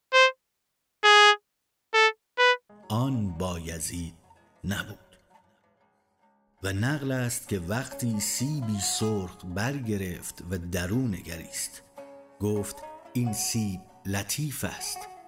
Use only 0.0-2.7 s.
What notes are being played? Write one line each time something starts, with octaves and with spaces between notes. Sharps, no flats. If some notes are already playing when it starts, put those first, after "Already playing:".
C5
G#4
A4
B4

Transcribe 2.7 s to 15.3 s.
آن با یزید نبود. و نقل است که وقتی سیبی سرخ برگرفت و درون نگریست. گفت این سیب لطیف است.